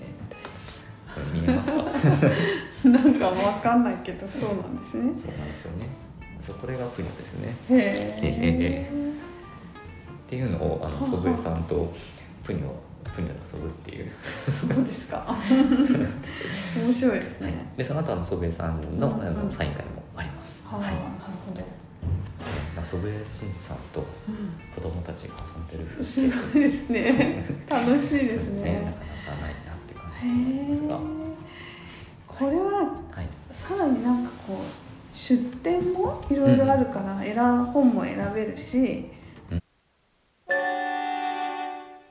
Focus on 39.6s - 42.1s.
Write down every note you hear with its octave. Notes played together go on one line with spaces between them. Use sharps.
D4 F#4 G4 C#5 A6